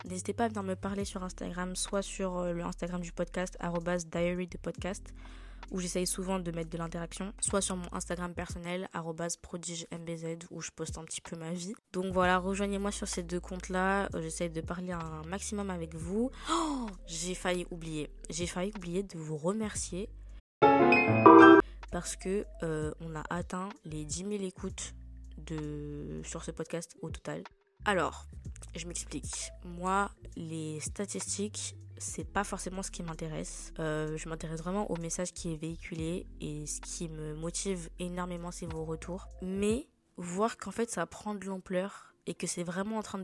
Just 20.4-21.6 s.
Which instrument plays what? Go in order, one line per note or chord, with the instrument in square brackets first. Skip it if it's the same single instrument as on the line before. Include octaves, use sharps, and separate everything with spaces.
[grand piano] C#4 A4 G#5
B3 F4
C7 D#7
A2
[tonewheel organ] E4 G4 [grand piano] A#4
[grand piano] D6 E6 G6